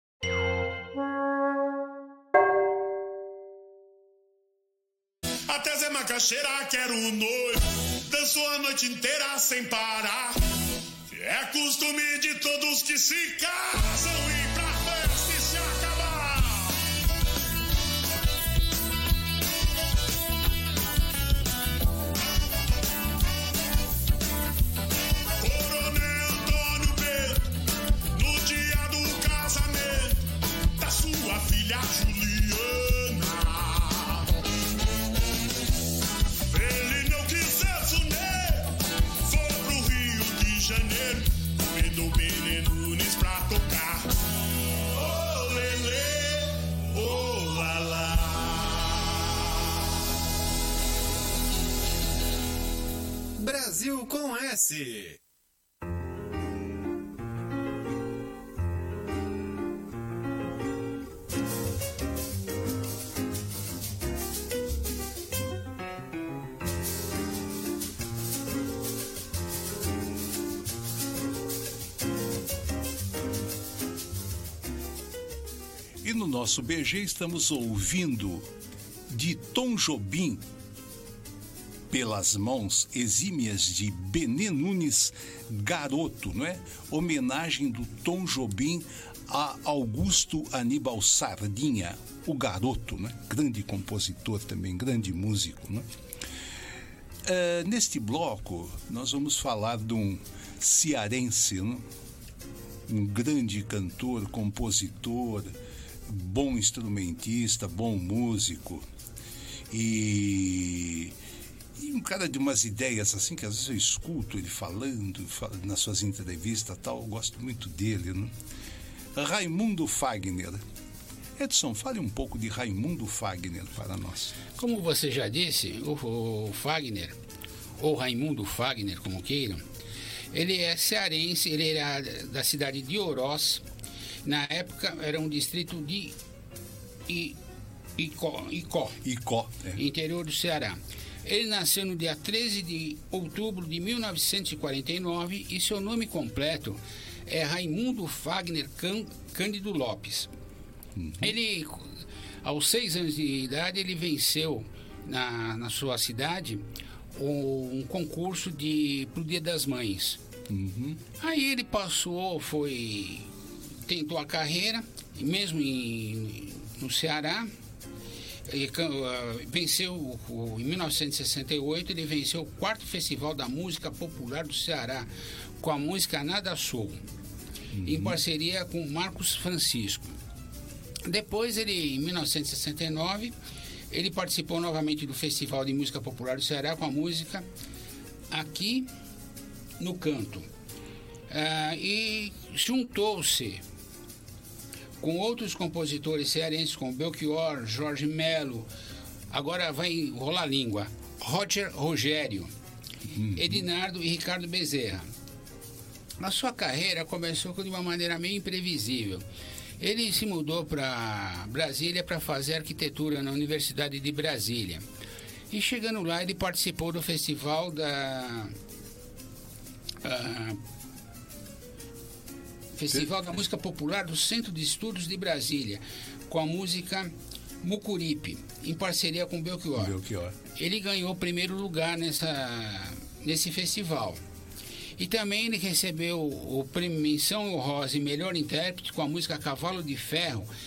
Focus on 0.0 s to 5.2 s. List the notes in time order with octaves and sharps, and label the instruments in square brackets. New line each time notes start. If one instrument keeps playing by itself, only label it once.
[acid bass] F2 [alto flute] A#4 [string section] C5 [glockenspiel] C7 F#7
[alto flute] C#4
[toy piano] G4 D5 F#5 A#5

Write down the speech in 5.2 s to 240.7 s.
Até Zé Macaxeira, que era o noivo, dançou a noite inteira sem parar. É costume de todos que se casam ir pra Brasil com S. E no nosso BG estamos ouvindo de Tom Jobim, pelas mãos exímias de Benê Nunes Garoto, não é? Homenagem do Tom Jobim a Augusto Aníbal Sardinha, o Garoto, né? Grande compositor também, grande músico, né? Eh, neste bloco, nós vamos falar de um cearense, né? um grande cantor, compositor, bom instrumentista, bom músico e, e um cara de umas ideias assim que às vezes eu escuto ele falando, fal- nas suas entrevistas tal, eu gosto muito dele, né? Raimundo Fagner. Edson, fale um pouco de Raimundo Fagner para nós. Como você já disse, o, o Fagner, ou Raimundo Fagner, como queiram, ele é cearense, ele era da cidade de Oroz. Na época era um distrito de I- Icó, Icó Icó, né? interior do Ceará. Ele nasceu no dia 13 de outubro de 1949 e seu nome completo é Raimundo Fagner Cân- Cândido Lopes. Ele, aos seis anos de idade, ele venceu na, na sua cidade o- um concurso de pro Dia das Mães. Aí ele passou, foi tentou a carreira, e mesmo em, no Ceará, ele ah, venceu o- em 1968 ele venceu o quarto festival da música popular do Ceará com a música Nada Sou em parceria com Marcos Francisco. Depois ele em 1969 ele participou novamente do festival de música popular do Ceará com a música aqui no canto. Ah, e juntou-se com outros compositores cearenses como Belchior, Jorge Melo, agora vai rolar a língua, Roger Rogério, Edinardo e Ricardo Bezerra. A sua carreira começou de uma maneira meio imprevisível. Ele se mudou para Brasília para fazer arquitetura na Universidade de Brasília. E chegando lá, ele participou do festival da. ah, Festival da Música Popular do Centro de Estudos de Brasília, com a música Mucuripe, em parceria com Belchior. Belchior. Ele ganhou o primeiro lugar nessa, nesse festival. E também ele recebeu o prêmio Menção Honrosa e Melhor Intérprete com a música Cavalo de Ferro,